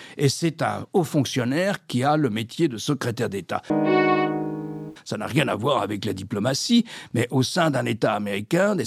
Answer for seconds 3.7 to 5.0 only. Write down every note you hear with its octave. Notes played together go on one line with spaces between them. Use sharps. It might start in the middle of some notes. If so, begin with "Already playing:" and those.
Already playing: D#3 G#3 B3 D4
F#4